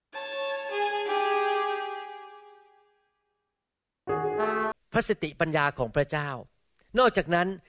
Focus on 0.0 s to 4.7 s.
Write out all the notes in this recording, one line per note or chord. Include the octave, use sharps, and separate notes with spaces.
C#5 A5
G#4 G#5
G4 G#4
F#4 G#4
A3